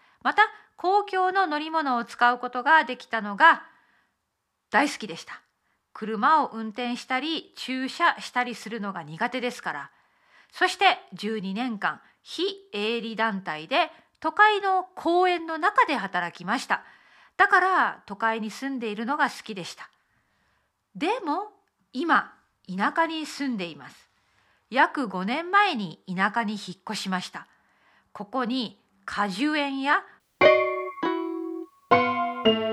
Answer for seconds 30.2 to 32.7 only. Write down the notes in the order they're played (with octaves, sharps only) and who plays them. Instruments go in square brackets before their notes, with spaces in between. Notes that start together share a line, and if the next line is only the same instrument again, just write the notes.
[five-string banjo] F#4 D5 D#5 [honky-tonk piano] C#6 C7 D7
[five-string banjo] E4 F#4
[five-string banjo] B3 [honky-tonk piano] F5 C6 C#7
[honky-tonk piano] A3 F7